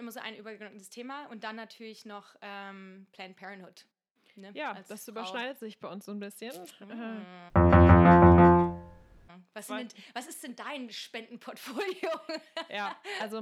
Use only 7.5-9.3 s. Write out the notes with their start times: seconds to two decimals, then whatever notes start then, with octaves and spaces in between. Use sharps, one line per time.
7.56 F2
7.73 F2
7.89 F2
8.05 F3
8.22 F2
8.38 F3